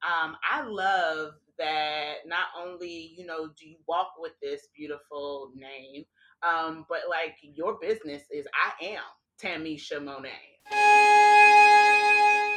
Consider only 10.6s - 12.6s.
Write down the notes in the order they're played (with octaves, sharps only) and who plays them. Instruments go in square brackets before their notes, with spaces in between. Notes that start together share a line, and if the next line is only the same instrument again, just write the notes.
[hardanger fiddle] G#4 G#5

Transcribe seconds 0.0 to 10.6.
Um, I love that not only you know do you walk with this beautiful name, um, but like your business is I am Tamisha Monet.